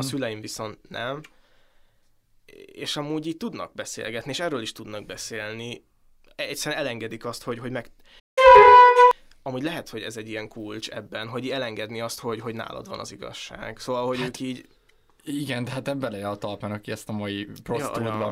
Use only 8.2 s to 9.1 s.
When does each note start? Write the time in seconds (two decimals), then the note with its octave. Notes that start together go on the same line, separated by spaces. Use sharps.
8.38 C5
8.46 B4
8.55 G#4
8.63 B4
8.96 B4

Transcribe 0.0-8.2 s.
a szüleim viszont nem. És amúgy így tudnak beszélgetni, és erről is tudnak beszélni. Egyszerűen elengedik azt, hogy, hogy meg...